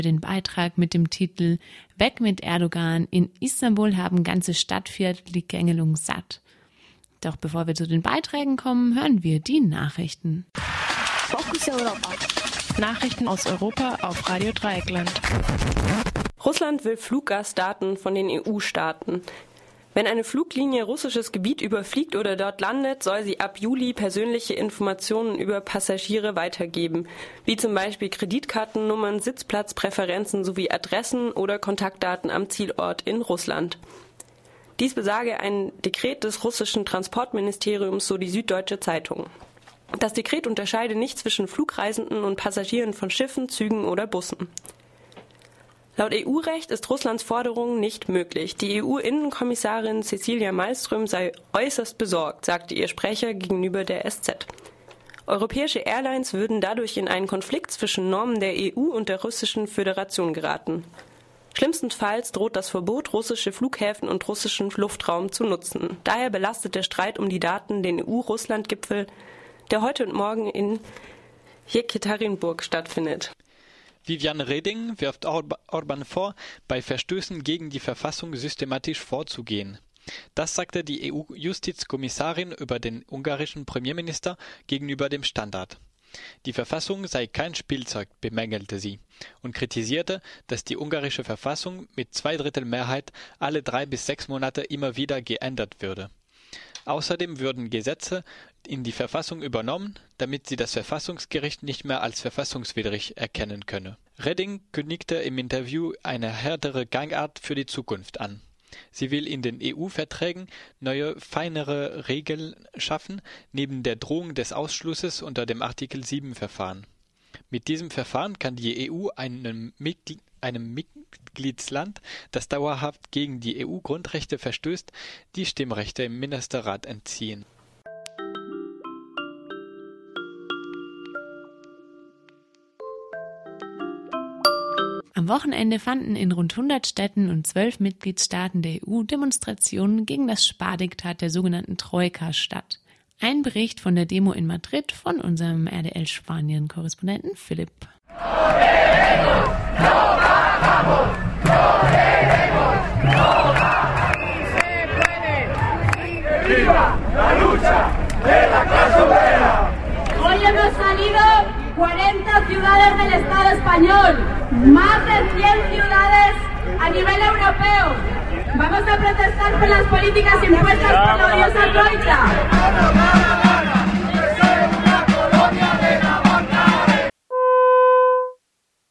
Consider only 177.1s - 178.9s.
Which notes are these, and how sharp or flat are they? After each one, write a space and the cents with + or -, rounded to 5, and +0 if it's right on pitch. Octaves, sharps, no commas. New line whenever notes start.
B4 +45